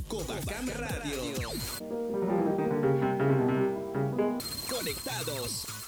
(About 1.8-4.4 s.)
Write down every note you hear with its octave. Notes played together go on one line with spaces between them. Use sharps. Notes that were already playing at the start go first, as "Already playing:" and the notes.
Already playing: G3 A#3 D#4
A#3
G3 A#3
F#3
F3 G3
E3
D#3 G3
D#3
A#3
D3
C#3 G4
C3 G3
C#3 E4
C3
B2 G3
C3
G3
E4
C#3 G3
B3
G#3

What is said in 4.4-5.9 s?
Conectados